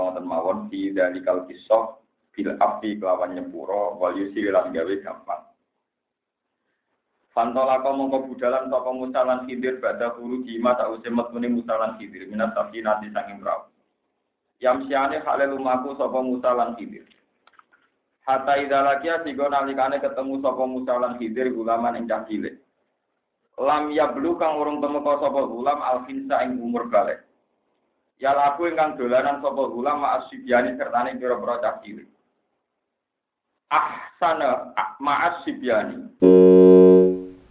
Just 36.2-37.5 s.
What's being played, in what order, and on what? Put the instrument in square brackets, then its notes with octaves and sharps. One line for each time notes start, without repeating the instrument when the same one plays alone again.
[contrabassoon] F#2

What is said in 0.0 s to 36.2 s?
ngoten mawon fi dalikal kisah bil api kelawan nyepuro wal yusi lan gawe gampang. Fantola kau mongko budalan toko musalan hidir pada huru jima tak usah metuni musalan hidir minat tapi nanti sanging perahu. Yang siane halal lumaku sopo musalan hidir. Hatta idalakia sigo nalikane ketemu sopo musalan hidir gulaman ing cilik. Lam ya belu kang urung temu kau sopo gulam alfinsa ing umur balik. Ya laku ingkang dolanan sopo gulam maas sibiani sertane pira-pira cah cilik. Ahsana maas sibiani